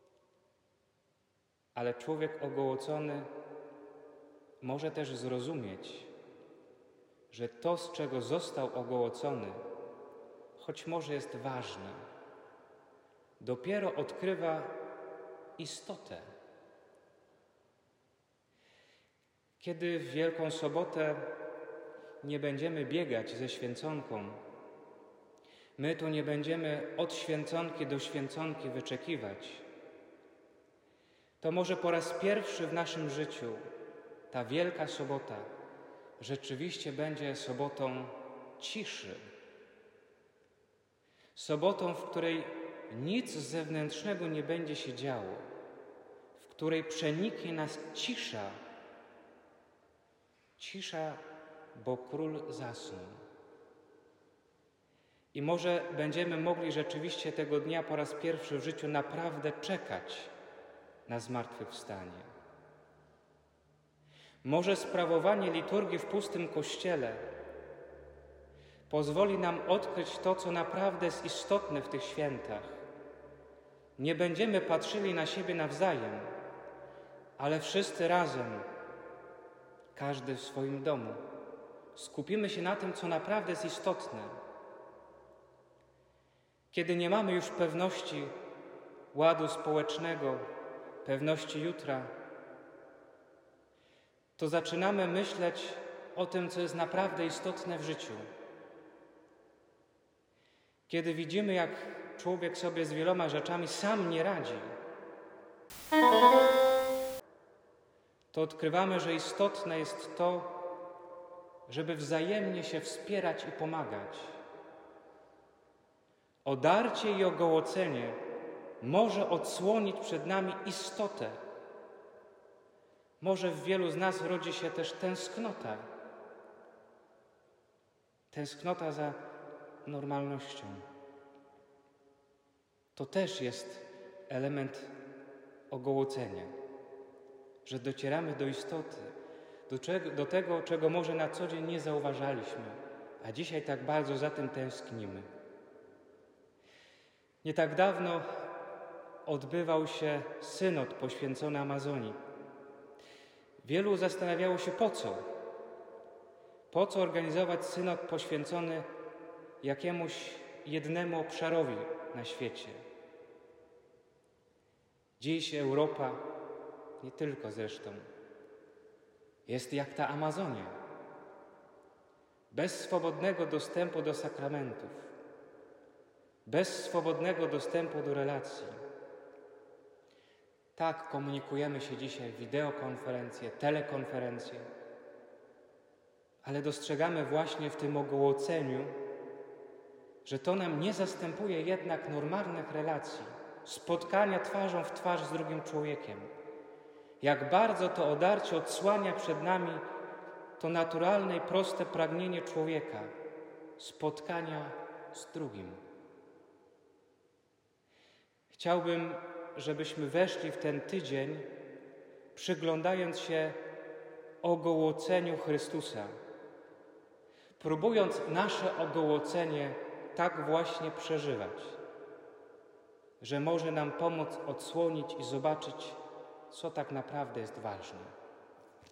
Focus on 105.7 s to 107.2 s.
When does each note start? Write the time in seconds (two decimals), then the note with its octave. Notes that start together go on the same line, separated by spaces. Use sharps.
105.92 D#4
106.02 B3
106.11 A3
106.21 B3
106.31 C4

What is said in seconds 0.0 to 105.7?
Ale człowiek ogołocony może też zrozumieć, że to, z czego został ogołocony, choć może jest ważne, dopiero odkrywa istotę. Kiedy w Wielką Sobotę nie będziemy biegać ze święconką, my tu nie będziemy od święconki do święconki wyczekiwać, to może po raz pierwszy w naszym życiu ta Wielka Sobota rzeczywiście będzie sobotą ciszy. Sobotą, w której nic zewnętrznego nie będzie się działo, w której przeniknie nas cisza. Cisza, bo król zasnął. I może będziemy mogli rzeczywiście tego dnia po raz pierwszy w życiu naprawdę czekać na zmartwychwstanie. Może sprawowanie liturgii w pustym kościele pozwoli nam odkryć to, co naprawdę jest istotne w tych świętach. Nie będziemy patrzyli na siebie nawzajem, ale wszyscy razem, każdy w swoim domu, skupimy się na tym, co naprawdę jest istotne. Kiedy nie mamy już pewności, ładu społecznego, pewności jutra, to zaczynamy myśleć o tym, co jest naprawdę istotne w życiu. Kiedy widzimy, jak człowiek sobie z wieloma rzeczami sam nie radzi,